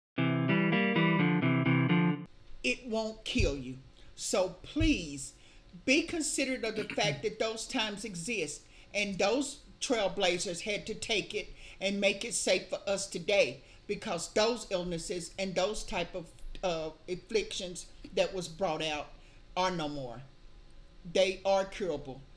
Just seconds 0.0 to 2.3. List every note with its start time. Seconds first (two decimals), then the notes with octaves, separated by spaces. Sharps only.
0.18 C3 E3
0.49 E3 G3
0.72 G3 A#3
0.96 E3 G3
1.19 D3 F3
1.42 C3 E3
1.66 C3 E3
1.89 D3 F3